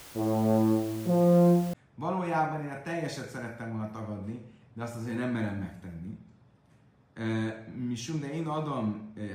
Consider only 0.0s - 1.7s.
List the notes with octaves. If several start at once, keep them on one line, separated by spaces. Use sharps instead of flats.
A2
F3